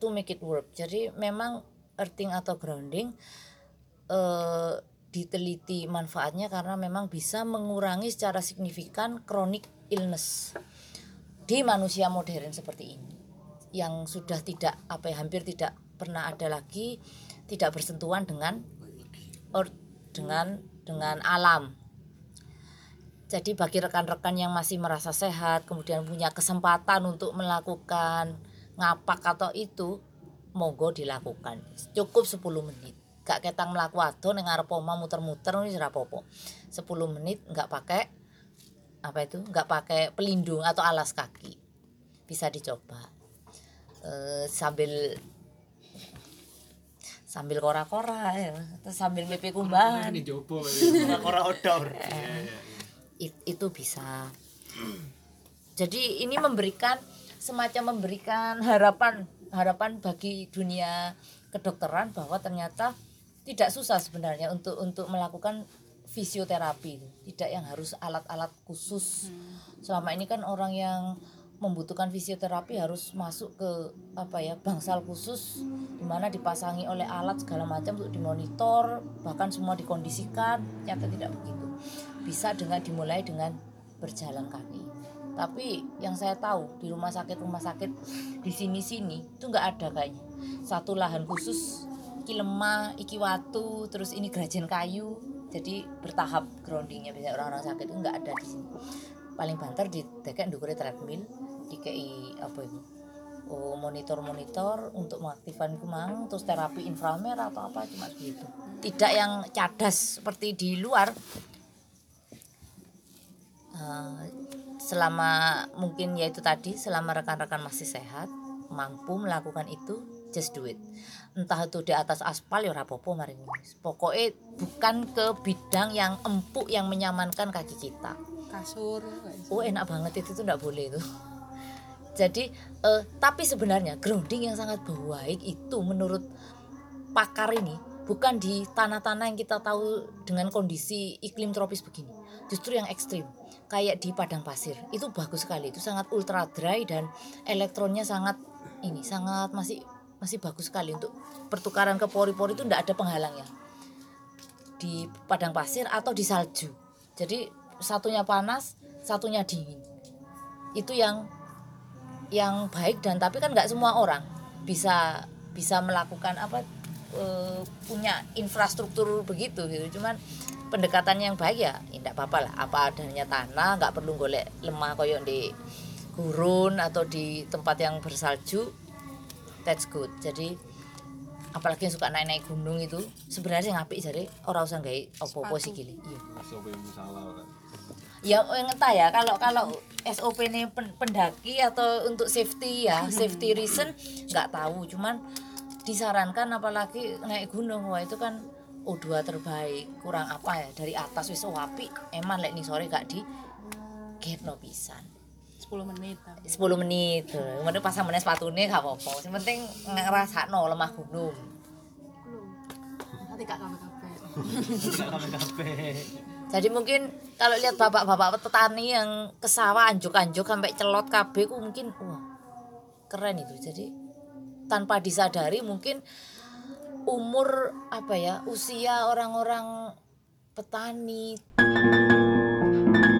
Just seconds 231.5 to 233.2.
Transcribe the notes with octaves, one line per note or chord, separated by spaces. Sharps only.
A#2 G#6
A6
A#2
A6
A#2 G#6
A#2
F3
A2
A6
G#6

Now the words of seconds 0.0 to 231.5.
to make it work. Jadi memang earthing atau grounding eh, diteliti manfaatnya karena memang bisa mengurangi secara signifikan chronic illness di manusia modern seperti ini. Yang sudah tidak apa ya hampir tidak pernah ada lagi tidak bersentuhan dengan or- dengan dengan alam. Jadi bagi rekan-rekan yang masih merasa sehat kemudian punya kesempatan untuk melakukan ngapak atau itu monggo dilakukan. Cukup 10 menit gak ketang melaku adon yang ngarep oma muter-muter ini ora apa-apa. 10 menit nggak pakai apa itu nggak pakai pelindung atau alas kaki. Bisa dicoba. Eh, sambil sambil kora-kora ya. Atau sambil BP kumbahan. Ini jopo. Ora outdoor. It- itu bisa. Jadi ini memberikan semacam memberikan harapan harapan bagi dunia kedokteran bahwa ternyata tidak susah sebenarnya untuk untuk melakukan fisioterapi tidak yang harus alat-alat khusus. Selama ini kan orang yang membutuhkan fisioterapi harus masuk ke apa ya bangsal khusus di mana dipasangi oleh alat segala macam untuk dimonitor bahkan semua dikondisikan. Ternyata tidak begitu. Bisa dengan dimulai dengan berjalan kaki. Tapi yang saya tahu di rumah sakit rumah sakit di sini sini itu nggak ada kayaknya. Satu lahan khusus iki lemah iki watu terus ini gerajen kayu. Jadi bertahap groundingnya biasanya orang-orang sakit itu nggak ada di sini. Paling banter di dekek ndukure treadmill dikei apa itu? Oh, monitor-monitor untuk mengaktifkan kemang terus terapi inframerah atau apa cuma begitu tidak yang cadas seperti di luar. Eh, selama mungkin yaitu tadi selama rekan-rekan masih sehat mampu melakukan itu just do it entah itu di atas aspal ya rapopo mari. Pokoknya bukan ke bidang yang empuk yang menyamankan kaki kita. Kasur. Oh enak banget itu tuh nggak boleh itu. Jadi eh, tapi sebenarnya grounding yang sangat baik itu menurut pakar ini bukan di tanah-tanah yang kita tahu dengan kondisi iklim tropis begini. Justru yang ekstrim kayak di padang pasir. Itu bagus sekali itu sangat ultra dry dan elektronnya sangat ini sangat masih masih bagus sekali untuk pertukaran ke pori-pori itu tidak ada penghalangnya. Di padang pasir atau di salju. Jadi satunya panas satunya dingin. Itu yang yang baik dan tapi kan nggak semua orang bisa bisa melakukan apa eh, punya infrastruktur begitu gitu. Cuman pendekatannya yang baik ya tidak apa-apa lah. Apa adanya tanah nggak perlu golek lemah koyok di gurun atau di tempat yang bersalju that's good. Jadi apalagi yang suka naik-naik gunung itu sebenarnya yang apik jadi orang usah nggak apa-apa sih gini iya. SOP salah kan? Ya entah ya kalau kalau SOP ini pen- pendaki atau untuk safety ya safety reason nggak tahu. Cuman disarankan apalagi naik gunung wah itu kan O2 terbaik kurang apa ya dari atas wis wapi eman lek nih sore gak di no pisan 10 menit 10 menit. Kemudian pasang meneh sepatune gak apa-apa. Yang penting ngerasakno lemah gunung. Nanti gak Jadi mungkin kalau lihat bapak-bapak petani yang ke sawah anjuk-anjuk sampai celot KB ku mungkin wah keren itu. Jadi tanpa disadari mungkin umur apa ya usia orang-orang petani